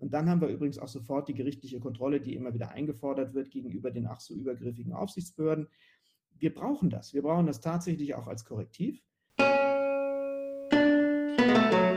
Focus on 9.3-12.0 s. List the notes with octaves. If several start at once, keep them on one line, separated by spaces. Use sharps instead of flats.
C#4
D4
B3
G#3
A3
F#3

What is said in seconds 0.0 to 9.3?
Und dann haben wir übrigens auch sofort die gerichtliche Kontrolle, die immer wieder eingefordert wird gegenüber den ach so übergriffigen Aufsichtsbehörden. Wir brauchen das. Wir brauchen das tatsächlich auch als Korrektiv.